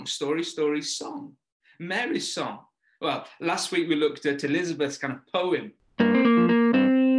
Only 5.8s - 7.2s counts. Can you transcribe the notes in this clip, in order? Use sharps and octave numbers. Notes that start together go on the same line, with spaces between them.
G2 A#3
C4
A#3
F3
A#3
G2 C4